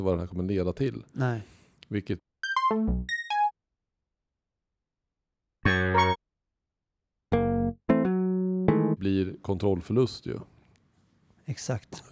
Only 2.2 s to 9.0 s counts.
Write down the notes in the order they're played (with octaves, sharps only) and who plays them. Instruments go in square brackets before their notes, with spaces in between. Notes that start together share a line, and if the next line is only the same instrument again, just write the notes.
[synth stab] G6
C6
A3
B1
A#6
G#5
[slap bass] F#2 [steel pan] C#6
[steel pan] A#4 C#6
[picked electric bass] F#1 A#3
E3 A3 C4
F#3
D#3 E3 G#3 A3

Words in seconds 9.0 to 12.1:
blir kontrollförlust ju. exakt.